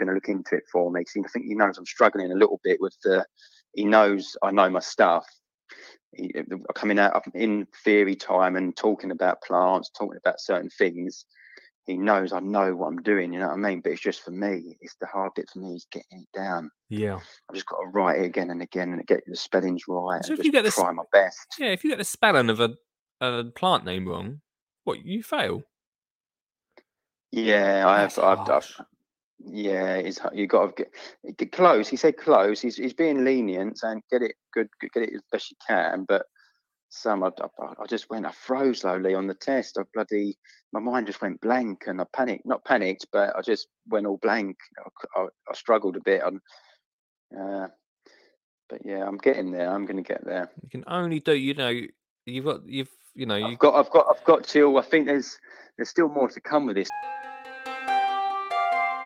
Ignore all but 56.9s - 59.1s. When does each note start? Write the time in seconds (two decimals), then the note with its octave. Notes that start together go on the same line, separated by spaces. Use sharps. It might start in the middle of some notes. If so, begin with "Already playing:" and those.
Already playing: G#5
57.02 C4
57.23 C4
57.45 C4
57.66 C4
57.87 G4 G5
58.08 G4
58.30 G4
58.50 G4 F5
58.72 C4 C6